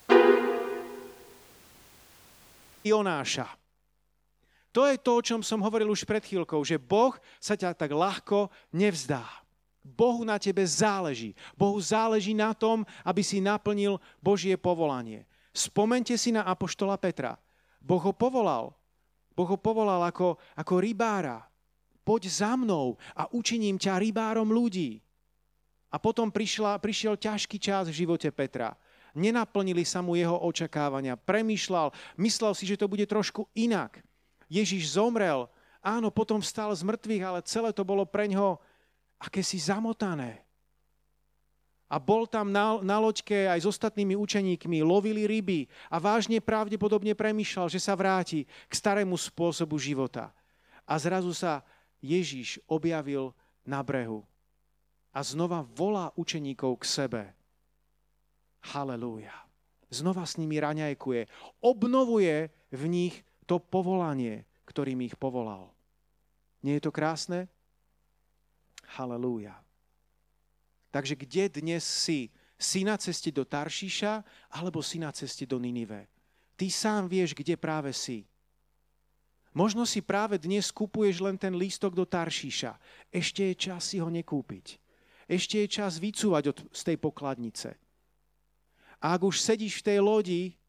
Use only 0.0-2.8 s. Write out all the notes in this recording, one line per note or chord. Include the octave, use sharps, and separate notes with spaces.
B3 F4 G4 G#4 A#4 B4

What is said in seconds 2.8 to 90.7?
Jonáša. To je to, o čom som hovoril už pred chvíľkou, že Boh sa ťa tak ľahko nevzdá. Bohu na tebe záleží. Bohu záleží na tom, aby si naplnil Božie povolanie. Spomente si na Apoštola Petra. Boh ho povolal. Boh ho povolal ako, ako rybára. Poď za mnou a učiním ťa rybárom ľudí. A potom prišla, prišiel ťažký čas v živote Petra. Nenaplnili sa mu jeho očakávania. Premýšľal, myslel si, že to bude trošku inak. Ježiš zomrel, áno, potom vstal z mŕtvych, ale celé to bolo pre ňoho akési zamotané. A bol tam na, na loďke aj s ostatnými učeníkmi, lovili ryby a vážne pravdepodobne premýšľal, že sa vráti k starému spôsobu života. A zrazu sa Ježiš objavil na brehu a znova volá učeníkov k sebe. Halelúja. Znova s nimi raňajkuje. Obnovuje v nich to povolanie, ktorým ich povolal. Nie je to krásne? Halelúja. Takže kde dnes si? Si na ceste do Taršíša alebo si na ceste do Ninive? Ty sám vieš, kde práve si. Možno si práve dnes kupuješ len ten lístok do Taršíša. Ešte je čas si ho nekúpiť ešte je čas vycúvať od, z tej pokladnice. A ak už sedíš v tej lodi,